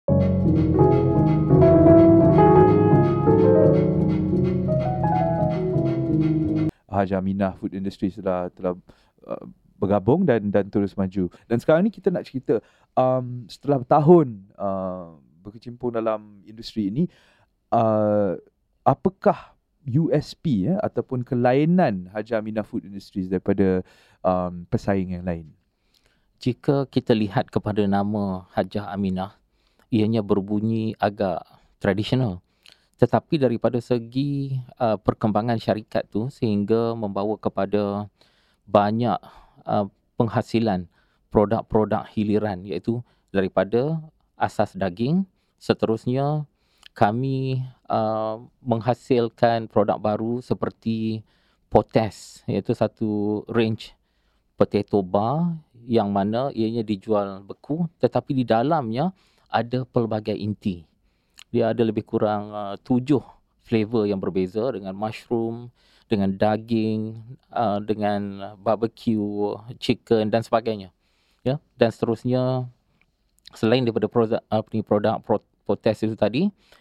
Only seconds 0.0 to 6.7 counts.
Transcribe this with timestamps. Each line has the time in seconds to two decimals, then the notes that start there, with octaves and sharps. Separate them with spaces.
0.08 F#1 F#2 C#3 G#3 C#5
0.44 E1 E2 D#3
0.74 F#4
0.79 F#1 E2 C3 E3 G#4
1.14 D#2 D#3 G#3
1.50 F#1 E2 C#3 F#4
1.61 E4
1.73 D#4
1.85 A1 G#2 D#3 F#3 E4
2.20 D#2 C#3 F#3 E4
2.30 F#4
2.38 G#4
2.47 F#4
2.56 A1 G#2 F#3 G#4
2.91 C#2 C#3 G#3
3.26 A1 G#2 F#3 A4
3.44 C5
3.55 D#5
3.61 D#2 C#3 F#3 C#5
3.97 F#1 F#2 D#3 G#3
4.32 C#2 C3 F#3
4.68 F#1 E2 C3 D#5
4.85 F#5
5.02 E1 E2 D#3 G#5
5.12 F#5
5.20 E5
5.38 E2 C#3 G#3 D#5
5.56 F#4
5.73 C#2 C3 E3 G#3 E4
6.09 D#2 D#3 G#3
6.44 G#1 D#3 G#3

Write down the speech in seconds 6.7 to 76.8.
Haja Aminah Food Industry telah telah uh, bergabung dan dan terus maju. Dan sekarang ni kita nak cerita um, setelah bertahun uh, berkecimpung dalam industri ini uh, apakah USP ya ataupun kelainan Haja Aminah Food Industries daripada um, pesaing yang lain? Jika kita lihat kepada nama Hajah Aminah, ianya berbunyi agak tradisional. Tetapi daripada segi uh, perkembangan syarikat tu sehingga membawa kepada banyak uh, penghasilan produk-produk hiliran iaitu daripada asas daging, seterusnya kami uh, menghasilkan produk baru seperti potes iaitu satu range potato bar yang mana ianya dijual beku tetapi di dalamnya ada pelbagai inti. Dia ada lebih kurang uh, tujuh flavor yang berbeza dengan mushroom, dengan daging, uh, dengan barbecue, chicken dan sebagainya. Ya, dan seterusnya selain daripada produk uh, produk potes itu tadi,